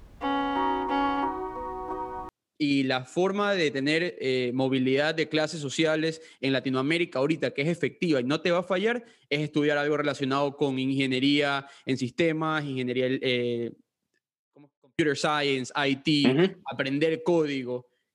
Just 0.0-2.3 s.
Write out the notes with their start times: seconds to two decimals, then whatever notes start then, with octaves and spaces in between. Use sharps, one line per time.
0.22 B3 C#4
0.55 D#4 F#4 D#5
0.89 B3 C#4
1.22 D#4 F#4 D#5
1.55 B3
1.88 D#4 F#4 D#5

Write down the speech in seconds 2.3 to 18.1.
y la forma de tener eh, movilidad de clases sociales en Latinoamérica ahorita, que es efectiva y no te va a fallar, es estudiar algo relacionado con ingeniería en sistemas, ingeniería, eh, computer science, IT, aprender código